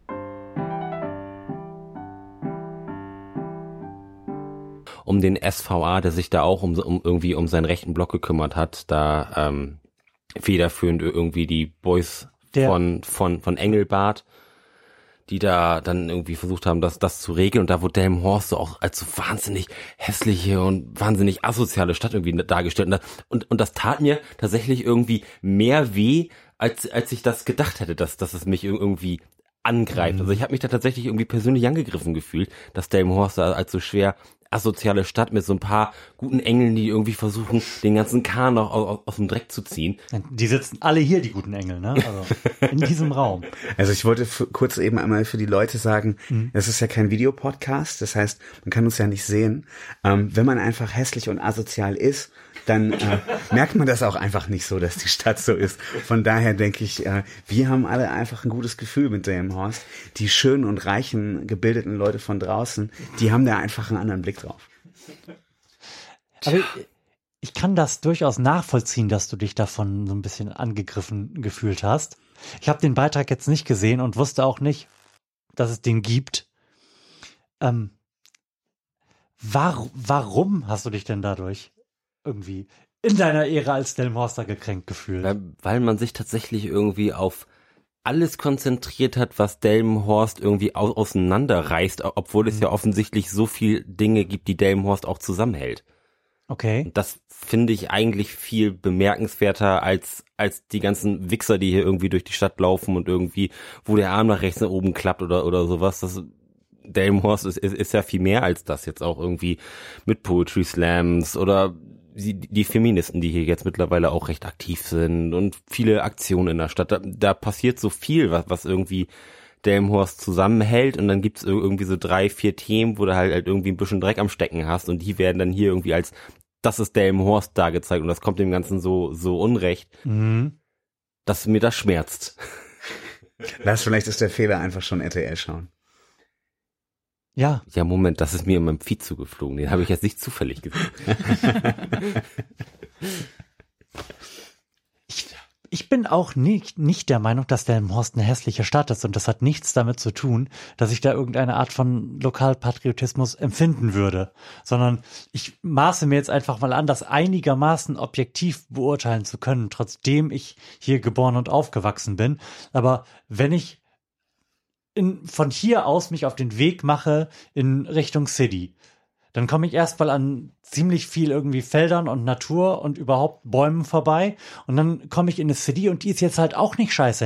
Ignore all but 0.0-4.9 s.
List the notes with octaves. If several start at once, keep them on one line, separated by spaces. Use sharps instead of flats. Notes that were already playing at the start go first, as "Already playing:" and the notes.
G2 C5
E3 G3
G5
F#5
E5
G2 D5
E3 G3
G2 F#5
E3 G3
G2
E3 G3
G2 G5
D3 G3